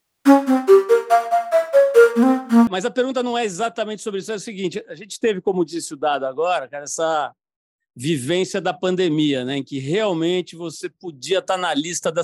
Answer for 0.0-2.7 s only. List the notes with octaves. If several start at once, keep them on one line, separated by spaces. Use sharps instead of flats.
C#4
C4
G4
A#4
F5
F5
E5
C#5
A#4
A#3
C4
A#3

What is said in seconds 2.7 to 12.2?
mas a pergunta não é exatamente sobre isso, é o seguinte: a gente teve, como disse o Dado agora, cara, essa vivência da pandemia, né, em que realmente você podia estar na lista da